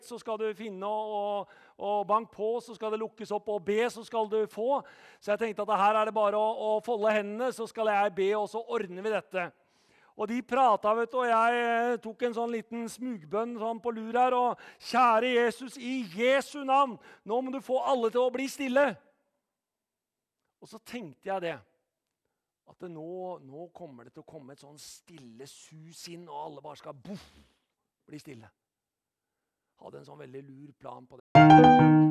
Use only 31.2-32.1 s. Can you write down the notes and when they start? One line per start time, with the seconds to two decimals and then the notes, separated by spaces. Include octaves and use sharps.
31.35 D#3 F5
31.50 G5
31.57 B3
31.64 G5
31.79 D#3